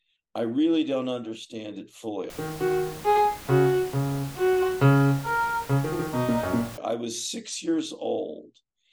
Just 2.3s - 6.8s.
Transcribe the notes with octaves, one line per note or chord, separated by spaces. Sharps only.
D#3
D#3 F#4
G#4
C#3 F#4
C#3
F#4
C#3
A#4
C#3
D#3
F3
D#3
B2 D#4
A#2
F#2
A#2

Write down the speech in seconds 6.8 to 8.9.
I was six years old.